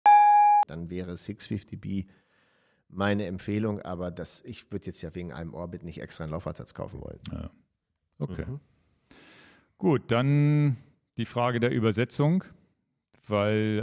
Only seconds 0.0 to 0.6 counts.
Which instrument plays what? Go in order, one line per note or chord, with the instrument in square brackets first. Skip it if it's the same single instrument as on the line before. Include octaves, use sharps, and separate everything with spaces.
[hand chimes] G#5